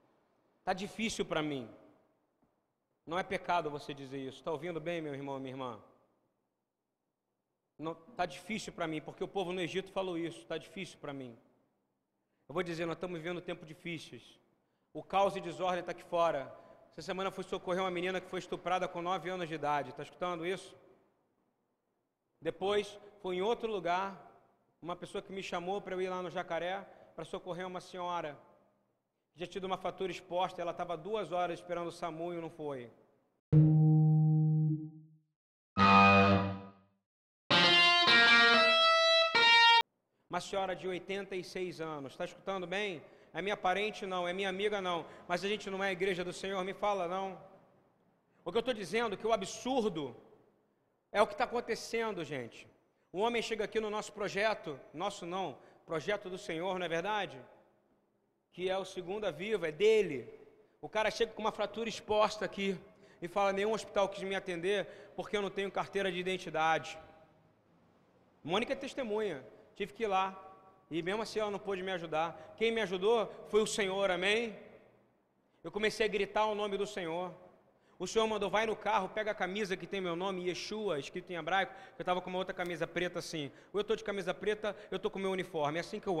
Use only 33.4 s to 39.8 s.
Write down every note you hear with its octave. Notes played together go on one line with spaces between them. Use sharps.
D#3
G2 D#6
F3
F4
A#3
A#3
E5
A#4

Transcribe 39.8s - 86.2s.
Uma senhora de 86 anos. Está escutando bem? É minha parente? Não. É minha amiga? Não. Mas a gente não é a igreja do Senhor? Me fala, não. O que eu estou dizendo é que o absurdo é o que está acontecendo, gente. O homem chega aqui no nosso projeto, nosso não, projeto do Senhor, não é verdade? Que é o Segunda Viva, é dele. O cara chega com uma fratura exposta aqui e fala: nenhum hospital quis me atender porque eu não tenho carteira de identidade. Mônica é testemunha, tive que ir lá. E mesmo assim ela não pôde me ajudar. Quem me ajudou foi o Senhor, amém? Eu comecei a gritar o nome do Senhor. O Senhor mandou, vai no carro, pega a camisa que tem meu nome, Yeshua, escrito em hebraico, eu estava com uma outra camisa preta assim. Ou eu estou de camisa preta, eu estou com meu uniforme, é assim que eu